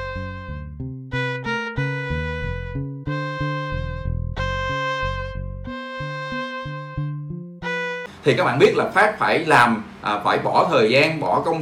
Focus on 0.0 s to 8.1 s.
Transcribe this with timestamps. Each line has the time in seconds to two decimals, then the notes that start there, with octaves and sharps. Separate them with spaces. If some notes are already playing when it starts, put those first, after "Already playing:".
Already playing: F#1 C5
0.16 F#2
0.48 D2
0.80 C3
1.12 C3 B4
1.45 A3 A#4
1.77 C#3 B4
2.10 D#2
2.42 F1
2.75 C#3
3.07 D3 C5
3.40 D3
3.72 E1
4.05 E1
4.37 F#1 C5
4.69 C#3
5.03 F#1
5.35 F#1
5.67 B3 C5
6.00 D3
6.32 B3
6.65 D3
6.97 D3
7.30 F3
7.62 F3 B4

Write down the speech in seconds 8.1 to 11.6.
thì các bạn biết là phát phải làm à, phải bỏ thời gian bỏ công